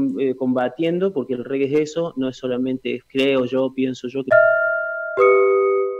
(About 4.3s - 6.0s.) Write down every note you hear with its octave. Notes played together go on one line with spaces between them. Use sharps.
D#5 E5 F6
G4 B4 D#6 C#7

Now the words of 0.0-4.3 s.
eh, combatiendo, porque el reggae es eso, no es solamente, creo yo, pienso yo, que